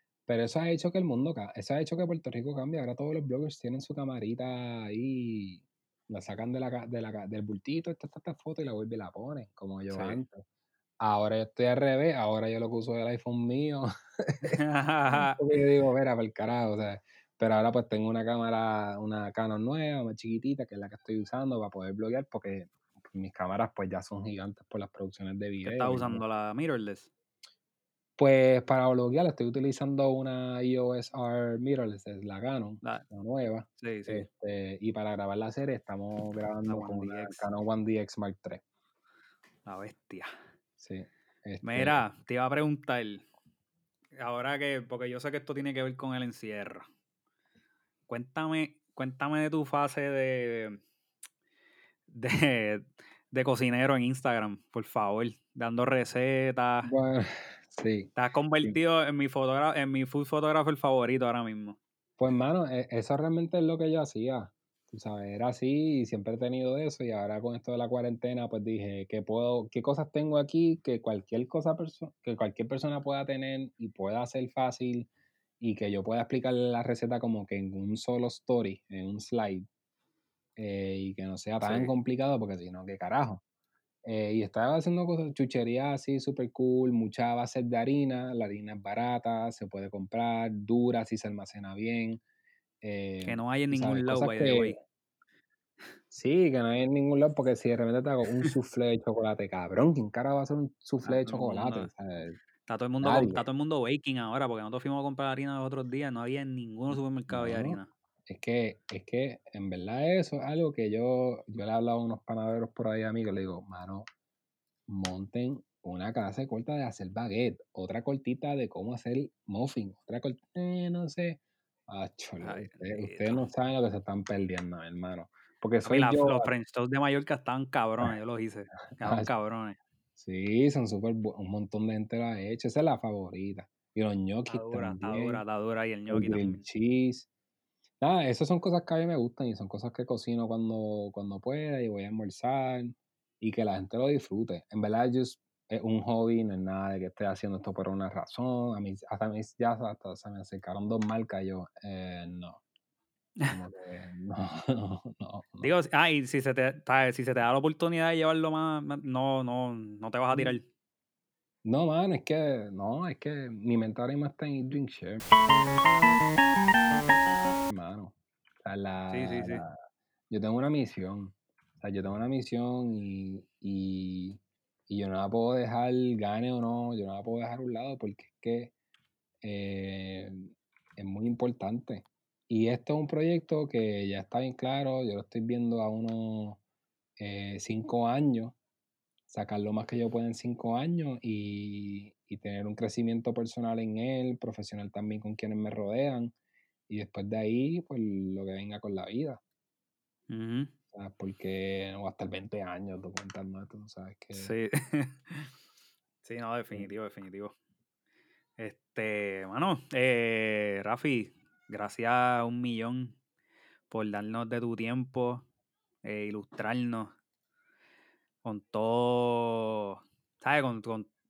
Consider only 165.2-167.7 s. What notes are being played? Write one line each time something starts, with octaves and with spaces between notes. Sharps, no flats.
A3 B5 C#6
C#3 A#5 C6
C#4
C#6
E3 A#5 C6
A#3 A5 B5
D#3
C#4 G#5 A#5
G3
A#5
A#3 G5 A5
D3
C#4 G#5 A#5
F#3
C#4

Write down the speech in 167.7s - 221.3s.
mano. O sea, la, Sí, sí, sí. la- yo tengo una misión. O sea, yo tengo una misión y, y, y yo no la puedo dejar, gane o no, yo no la puedo dejar a un lado porque es que eh, es muy importante. Y esto es un proyecto que ya está bien claro, yo lo estoy viendo a unos eh, cinco años, sacar lo más que yo pueda en cinco años y, y tener un crecimiento personal en él, profesional también con quienes me rodean. Y después de ahí, pues lo que venga con la vida. Ujú. ¿sabes? Porque no va a estar 20 años documentando esto, ¿sabes? Que, Sí. sí, no, definitivo, definitivo. Este, mano, eh, Rafi, gracias un millón por darnos de tu tiempo, eh, ilustrarnos con todo, ¿sabes? Con, con-